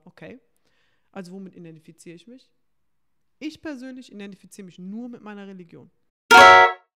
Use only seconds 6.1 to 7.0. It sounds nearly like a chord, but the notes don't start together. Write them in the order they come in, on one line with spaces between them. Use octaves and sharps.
A#4 F#4 C#5 E5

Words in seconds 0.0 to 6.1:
Okay. Also womit identifiziere ich mich? Ich persönlich identifiziere mich nur mit meiner Religion.